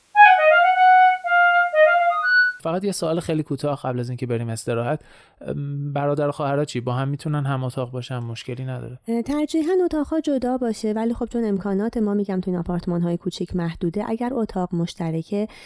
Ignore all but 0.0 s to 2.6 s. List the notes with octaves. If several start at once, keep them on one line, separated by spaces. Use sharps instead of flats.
G#5
F#5
D#5
F5
F#5
F#5
F5
D#5
F5
F5
D#6
F#6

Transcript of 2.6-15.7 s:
فقط یه سوال خیلی کوتاه قبل از اینکه بریم استراحت. برادر خواهرها چی؟ با هم می‌تونن هم اتاق باشن؟ مشکلی نداره. ترجیحاً اتاقها جدا باشه ولی خب چون امکانات ما میگم تو این آپارتمان های کوچیک محدوده اگر اتاق مشترکه